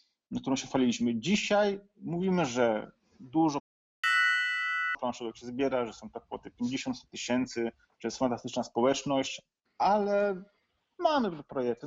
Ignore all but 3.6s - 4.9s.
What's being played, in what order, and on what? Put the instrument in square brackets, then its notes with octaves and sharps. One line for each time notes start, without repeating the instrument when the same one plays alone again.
[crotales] E6 F#6 A#6 B6 E7 F#7